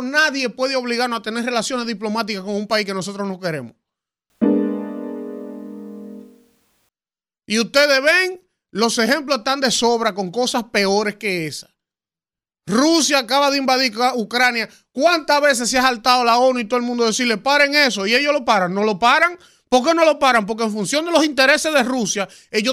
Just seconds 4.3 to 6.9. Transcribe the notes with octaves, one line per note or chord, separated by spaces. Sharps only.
G#3 A#3 B3 D4